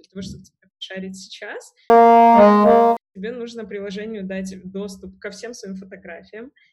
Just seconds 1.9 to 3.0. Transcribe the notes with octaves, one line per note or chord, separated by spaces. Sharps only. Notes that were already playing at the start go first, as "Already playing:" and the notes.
Already playing: A#3
G#3
A#3